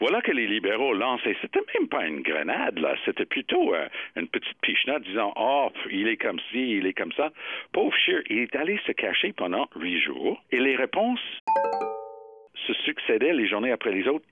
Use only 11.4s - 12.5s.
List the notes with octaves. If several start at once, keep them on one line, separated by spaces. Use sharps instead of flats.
A5
C#5
A#4
G5
A4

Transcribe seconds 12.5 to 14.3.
se succédaient les journées après les autres.